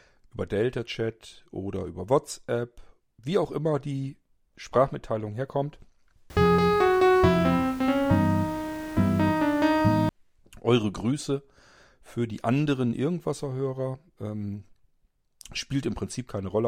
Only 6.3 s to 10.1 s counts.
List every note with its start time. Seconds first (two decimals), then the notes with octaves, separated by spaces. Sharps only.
6.36 F2 C3 F3 G#4
6.58 G#4
6.80 F#4
7.01 F#4
7.23 F2 C3 F3 E4
7.45 C4
7.80 C4
7.88 C#4
8.10 G2 E3 G3 B3 D#4
8.97 G2 E3 G3 B3 E4
9.19 D#4
9.41 D4
9.62 D#4
9.84 A2 E3 G#3 B3